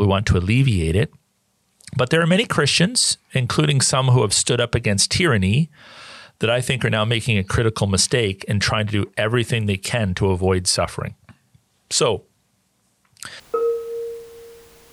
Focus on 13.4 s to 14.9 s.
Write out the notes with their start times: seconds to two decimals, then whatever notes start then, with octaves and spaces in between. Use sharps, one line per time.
13.54 A#4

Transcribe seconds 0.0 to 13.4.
We want to alleviate it. But there are many Christians, including some who have stood up against tyranny, that I think are now making a critical mistake in trying to do everything they can to avoid suffering. So,